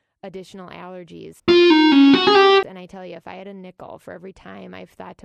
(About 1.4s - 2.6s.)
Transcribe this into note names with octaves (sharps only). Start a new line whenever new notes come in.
F4
D#4
C#4
F#4
G#4
G4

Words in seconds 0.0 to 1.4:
additional allergies.